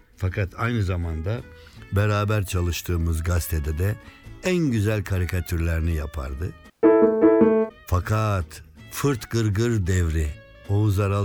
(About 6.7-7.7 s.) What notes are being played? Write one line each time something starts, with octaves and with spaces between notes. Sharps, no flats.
E4 A4
A3
E4 A4
A3